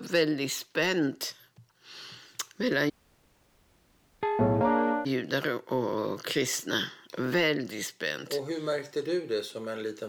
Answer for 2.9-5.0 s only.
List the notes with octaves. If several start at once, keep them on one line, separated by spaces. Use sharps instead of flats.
G#4 A5
B1 A2 C#5
A#3 D4 C#5 A#5 D6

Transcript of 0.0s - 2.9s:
väldigt spänt mellan